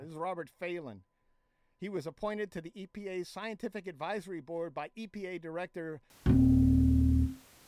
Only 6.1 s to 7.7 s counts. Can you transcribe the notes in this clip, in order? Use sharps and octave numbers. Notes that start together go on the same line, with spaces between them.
D#1 C4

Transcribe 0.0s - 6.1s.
This is Robert Phalen. He was appointed to the EPA's Scientific Advisory Board by EPA Director